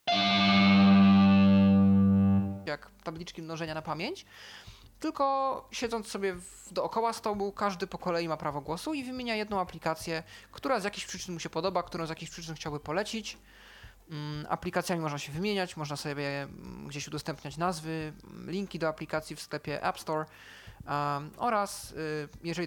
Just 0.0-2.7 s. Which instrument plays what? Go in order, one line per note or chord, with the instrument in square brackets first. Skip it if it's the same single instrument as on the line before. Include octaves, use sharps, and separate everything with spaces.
[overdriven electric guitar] G2 F5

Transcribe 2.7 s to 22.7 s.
jak tabliczki mnożenia na pamięć, tylko siedząc sobie dookoła stołu, każdy po kolei ma prawo głosu i wymienia jedną aplikację, która z jakichś przyczyn mu się podoba, którą z jakichś przyczyn chciałby polecić. Mm, aplikacjami można się wymieniać, można sobie mm, gdzieś udostępniać nazwy, mm, linki do aplikacji w sklepie App Store oraz y, jeżeli